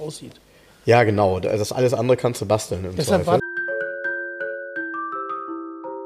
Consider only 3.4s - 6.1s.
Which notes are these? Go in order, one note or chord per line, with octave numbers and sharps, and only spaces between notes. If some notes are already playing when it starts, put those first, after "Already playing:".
Already playing: F4 G6
G6
A4 C#5
F#6
F4 G6
A4 C#5 F#6
E4 G6
D6
G4 C5 E6
D#6
E4
G4 C5 A#5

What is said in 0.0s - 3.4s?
aussieht. Ja, genau. Das alles andere kannst du basteln. Deshalb war Zweifel.